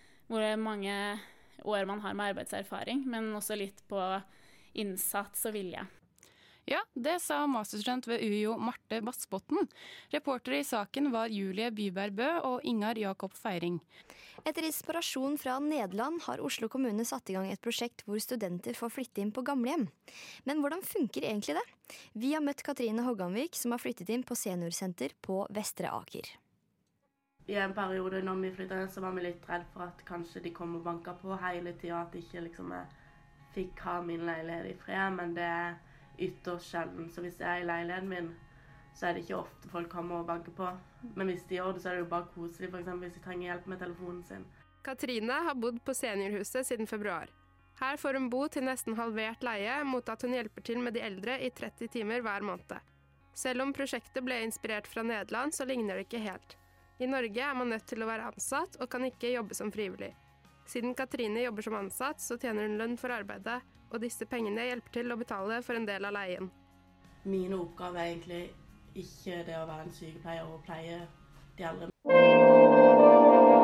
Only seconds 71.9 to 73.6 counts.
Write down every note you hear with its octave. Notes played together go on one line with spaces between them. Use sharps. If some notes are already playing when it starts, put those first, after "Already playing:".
E2 E3 A#3 D4 C5
C5
C5
D5
C5